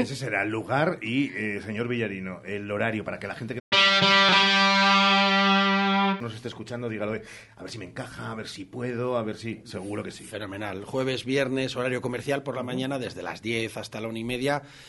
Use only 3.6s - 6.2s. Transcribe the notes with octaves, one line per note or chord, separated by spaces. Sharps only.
G3
G3
F#3
G3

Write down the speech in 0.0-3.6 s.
Ese será el lugar y, eh, señor Villarino, el horario para que la gente que